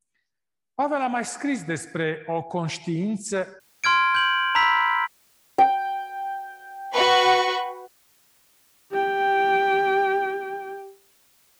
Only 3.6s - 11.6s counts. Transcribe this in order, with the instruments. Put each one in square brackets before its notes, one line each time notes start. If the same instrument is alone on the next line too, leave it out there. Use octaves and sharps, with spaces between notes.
[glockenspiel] C6 F6 G#6 D7
G6 F#7
A#5 B5 E6 B6
[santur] G5
[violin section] F#4 B4 C#6
[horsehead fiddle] G4 G5